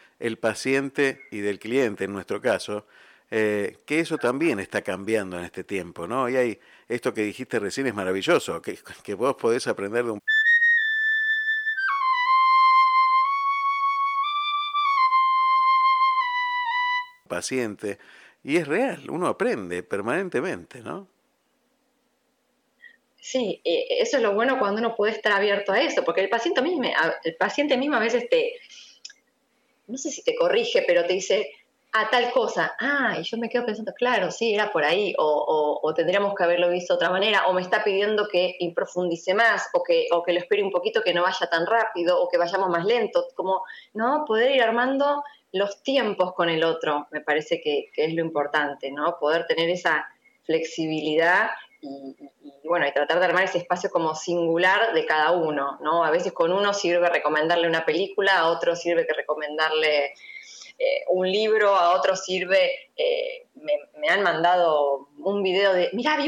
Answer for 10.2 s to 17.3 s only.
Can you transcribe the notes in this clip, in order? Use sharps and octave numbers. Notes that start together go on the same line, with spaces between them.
A6
A#6
A#6
A6
G6
C#6
C6
B5
C6
C#6
D6
D6
C#6
C6
C6
B5
A#5
B5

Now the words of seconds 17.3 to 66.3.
paciente, y es real, uno aprende permanentemente, ¿no? Sí, eso es lo bueno cuando uno puede estar abierto a eso, porque el paciente mismo, el paciente mismo a veces te, no sé si te corrige, pero te dice, a tal cosa, ah, y yo me quedo pensando, claro, sí, era por ahí, o, tendríamos que haberlo visto de otra manera, o me está pidiendo que profundice más, o que, o que lo espere un poquito, que no vaya tan rápido, o que vayamos más lento, como, ¿no? Poder ir armando los tiempos con el otro, me parece que, que es lo importante, ¿no? Poder tener esa flexibilidad y, bueno, y tratar de armar ese espacio como singular de cada uno, ¿no? A veces con uno sirve recomendarle una película, a otro sirve que recomendarle eh, un libro, a otro sirve, eh, me, han mandado un video de, mira, vi